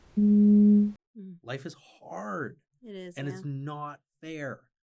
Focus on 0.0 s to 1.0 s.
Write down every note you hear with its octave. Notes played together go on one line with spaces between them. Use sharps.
G#3